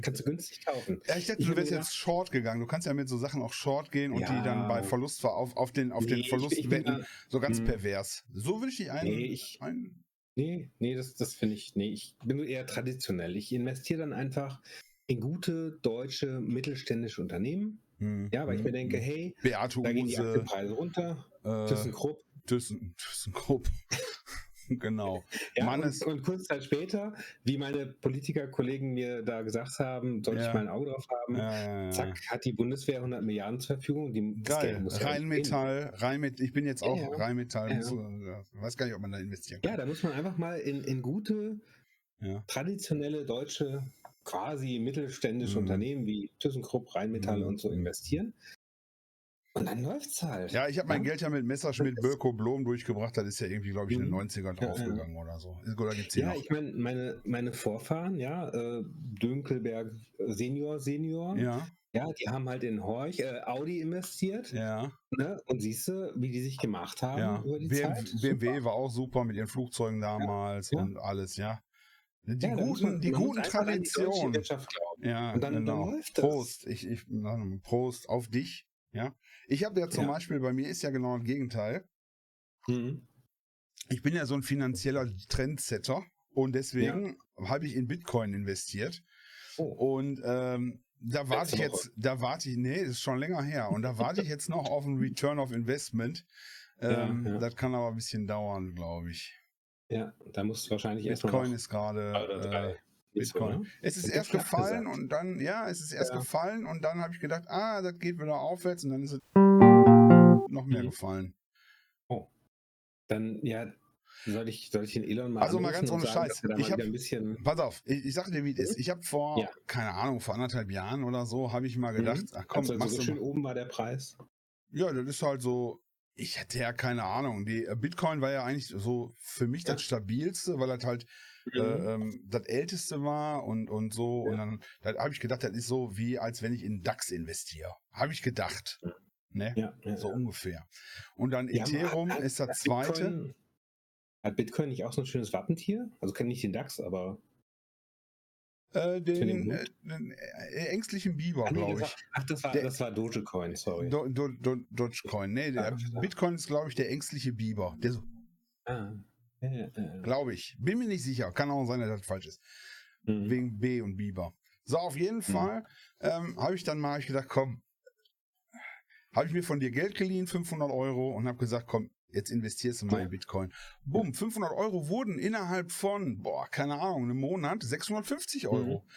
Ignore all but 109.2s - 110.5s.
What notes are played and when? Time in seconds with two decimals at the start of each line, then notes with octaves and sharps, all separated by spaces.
109.36 G3
109.61 A#2 G4
109.86 A#2
110.10 F3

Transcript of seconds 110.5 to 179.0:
noch mehr Mhm. gefallen. Dann, ja, soll ich, soll ich den Elon mal Also mal ganz ohne sagen, Scheiß. Ich hab- ein bisschen. Pass auf, ich, ich sage dir, wie es ist. Ich habe vor, Ja. keine Ahnung, vor anderthalb Jahren oder so, habe ich mal gedacht, ach komm, also machst so du schön mal. oben war der Preis. Ja, das ist halt so, ich hatte ja keine Ahnung. Die äh, Bitcoin war ja eigentlich so für mich Ja. das stabilste, weil das halt äh, ähm, das älteste war und, und so. Und dann da habe ich gedacht, das ist so wie, als wenn ich in DAX investiere. Habe ich gedacht. Ne? ja, ja, So ja. ungefähr. Und dann Ja, Ethereum hat- ist das hat zweite. Bitcoin, hat Bitcoin nicht auch so ein schönes Wappentier? Also kenne nicht den DAX, aber. Äh, den, den äh, den äh, ängstlichen Biber, Ach, glaube ich. ach, das war, Der- das war Dogecoin, sorry. Do, do, do, Dogecoin. Nee, der klar. Bitcoin ist, glaube ich, der ängstliche Biber. Der so, ah, ja. glaube ich. Bin mir nicht sicher. Kann auch sein, dass das falsch ist. Mhm. Wegen B und Biber. So, auf jeden Fall ähm, habe ich dann mal hab ich gedacht, komm, habe ich mir von dir Geld geliehen, 500 Euro, und habe gesagt, komm, jetzt investierst du mal Ja. in Bitcoin. Bumm, 500 Euro wurden innerhalb von, boah, keine Ahnung, einem Monat 650 Euro.